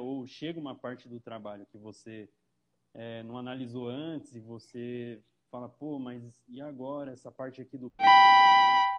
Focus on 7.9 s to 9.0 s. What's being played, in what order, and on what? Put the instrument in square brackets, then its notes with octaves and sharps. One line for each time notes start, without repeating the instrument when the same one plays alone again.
[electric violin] G5 B5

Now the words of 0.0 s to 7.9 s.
Ou chega uma parte do trabalho que você é, não analisou antes e você fala, pô, mas e agora essa parte aqui do